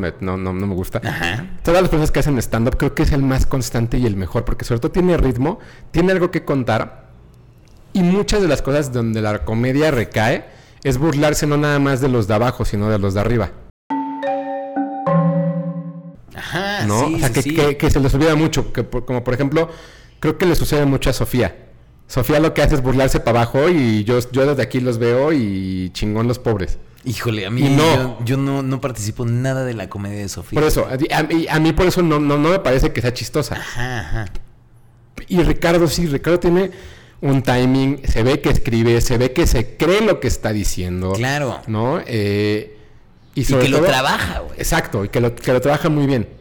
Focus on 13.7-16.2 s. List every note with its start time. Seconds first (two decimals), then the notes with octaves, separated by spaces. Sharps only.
13.90 C#4
14.23 C#5 G5
14.76 C#4
15.07 E3 F3 C#5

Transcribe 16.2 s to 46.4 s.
Ajá, ¿No? sí, o sea, sí, que, sí. que- que se les olvida mucho. Que por- como por ejemplo, creo que le sucede mucho a Sofía. Sofía lo que hace es burlarse para abajo y yo, yo desde aquí los veo y chingón los pobres. Híjole, a mí no. yo, yo no, no participo nada de la comedia de Sofía. Por eso, a, a mí- a mí por eso no, no, no me parece que sea chistosa. Ajá, ajá. Y Ricardo sí, Ricardo tiene un timing, se ve que escribe, se ve que se cree lo que está diciendo. Claro. ¿No? Eh, y, que lo trabaja, güey. Exacto, y que lo, que lo trabaja muy bien.